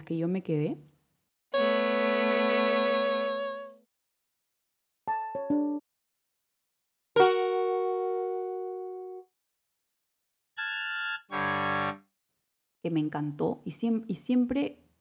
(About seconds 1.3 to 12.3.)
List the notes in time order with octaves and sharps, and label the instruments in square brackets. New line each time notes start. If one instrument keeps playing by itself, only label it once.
[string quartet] A3 B3 [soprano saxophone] C#5
[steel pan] A5
C#5
D4
[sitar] F#4 A#4
[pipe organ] A5 F6 F#6 G#6
G2 D3 G3 C#5 G#6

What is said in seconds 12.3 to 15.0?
que me encantó, y siempre, y siempre